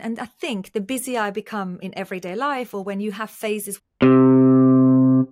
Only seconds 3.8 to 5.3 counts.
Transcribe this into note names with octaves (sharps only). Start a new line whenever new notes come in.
C3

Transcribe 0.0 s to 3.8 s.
And I think the busier I become in everyday life or when you have phases